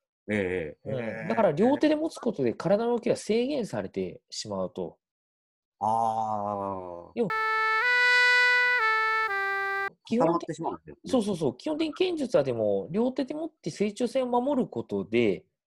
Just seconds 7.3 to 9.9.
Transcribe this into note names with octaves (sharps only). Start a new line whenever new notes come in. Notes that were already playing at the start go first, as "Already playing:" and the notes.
Already playing: A4
B4
A4
G4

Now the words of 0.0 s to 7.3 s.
ええうん、だから両手で持つことで体の動きが制限されてしまうと。ああ。